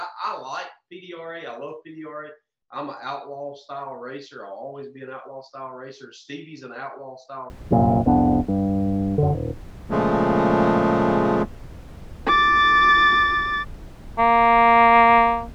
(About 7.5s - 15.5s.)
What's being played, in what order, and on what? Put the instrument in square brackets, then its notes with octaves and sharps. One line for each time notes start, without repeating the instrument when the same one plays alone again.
[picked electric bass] G1 C2 F#2 A#2
C2 F2 B3 D4
G2
F#2 D3
D#1
[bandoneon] A#2 C#3 F3 G#3 A3
[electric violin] D6 A6
[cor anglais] A#3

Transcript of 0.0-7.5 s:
I, I like PDRA. I love PDRA. I'm an outlaw style racer. I'll always be an outlaw style racer. Stevie's an outlaw style